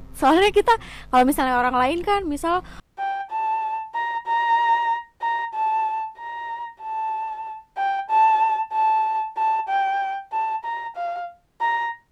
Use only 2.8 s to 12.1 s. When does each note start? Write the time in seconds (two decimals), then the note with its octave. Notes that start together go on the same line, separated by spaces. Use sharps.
2.99 G5
3.31 A5
3.95 A#5
4.27 A#5
5.22 A#5
5.54 A5
6.18 A#5
6.82 A5
7.77 G5
8.10 A5
8.73 A5
9.37 A5
9.68 G5
10.33 A5
10.64 A#5
10.96 F5
11.61 A#5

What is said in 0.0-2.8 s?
Soalnya kita kalau misalnya orang lain kan, misal